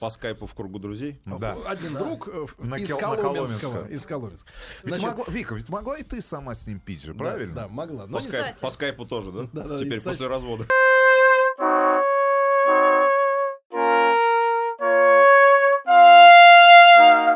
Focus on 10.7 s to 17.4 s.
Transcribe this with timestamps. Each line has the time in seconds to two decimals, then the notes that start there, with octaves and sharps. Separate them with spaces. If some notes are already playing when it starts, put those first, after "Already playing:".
Already playing: C5
11.58 C4 D#4 F#4 C#5
12.65 C4 D#4 F#4
13.72 A#3 C#4 F4 A#4
14.80 A#3 F4 C#5
15.87 C4 F4 F5
16.95 A#3 D#4 F#4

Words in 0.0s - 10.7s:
По скайпу в кругу друзей. Да. Один друг э, На из Коломенского. Из Коломенского. Ведь Значит, могла- Вика, ведь могла и ты сама с ним пить же, да, правильно? Да, могла. Но По, скайпу, кстати. по скайпу тоже, да? Да, да, Теперь после сос- развода.